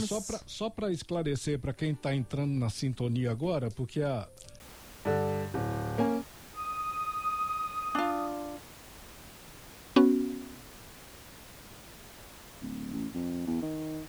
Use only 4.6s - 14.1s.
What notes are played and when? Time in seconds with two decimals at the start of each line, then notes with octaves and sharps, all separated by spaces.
5.05 G2 D3
5.54 D1
5.98 A#3 C#4 G#5
6.56 D#6
7.95 D4 F4
9.96 B3 C#4 F#4
12.62 D1
12.93 A1
13.14 F2
13.47 E2
13.62 D#3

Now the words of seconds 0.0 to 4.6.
menos. Só pra- Só para esclarecer para quem está entrando na sintonia agora, porque a,